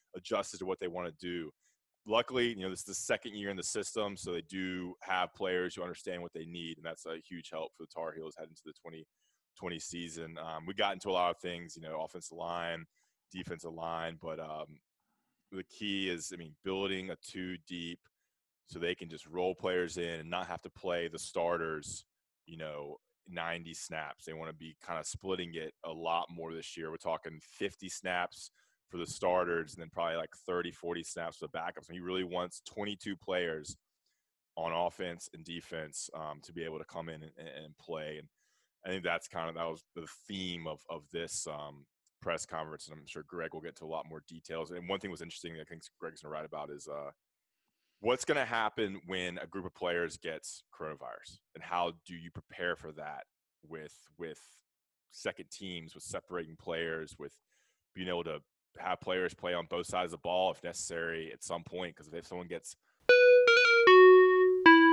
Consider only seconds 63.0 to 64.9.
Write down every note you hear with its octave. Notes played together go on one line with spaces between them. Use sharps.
B4
A#4
B4
A#4
F#4
E4